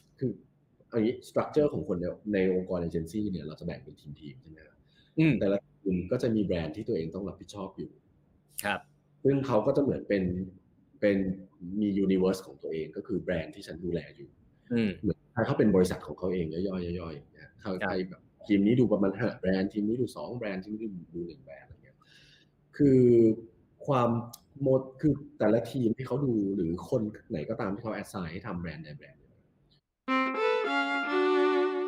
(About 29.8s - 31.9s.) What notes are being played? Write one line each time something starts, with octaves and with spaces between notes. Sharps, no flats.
C4
A4 B4
C#4 F5
D4 F#4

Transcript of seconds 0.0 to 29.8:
คือ อันนี้ structure ของคนในในองค์กรเอเจนซี่เนี่ยเราจะแบ่งเป็นทีมๆใช่ไหมครับ อืมแต่ละทีมก็จะมีแบรนด์ที่ตัวเองต้องรับผิดชอบอยู่ครับซึ่งเขาก็จะเหมือนเป็นเป็น มี universe ของตัวเองก็คือแบรนด์ที่ฉันดูแลอยู่ อืมเหมือนถ้าเขาเป็นบริษัทของเขาเองย่อยๆย่อยๆอย่างเงี้ยเขาครับใครแบบทีมนี้ดูประมาณห้าแบรนด์ทีมนี้ดูสองแบรนด์ทีมนี้ดูหนึ่งแบรนด์อะไรเงี้ยคือความ mot-คือแต่ละทีมที่เขาดูหรือคนไหนก็ตามที่เขาแอดไซน์ให้ทำแบรนด์ในแบรนด์เนี่ย